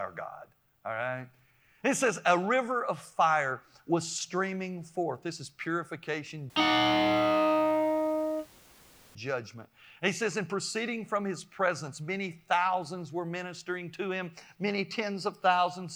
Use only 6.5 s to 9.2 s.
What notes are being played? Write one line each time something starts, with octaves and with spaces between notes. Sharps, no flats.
D#4 F#5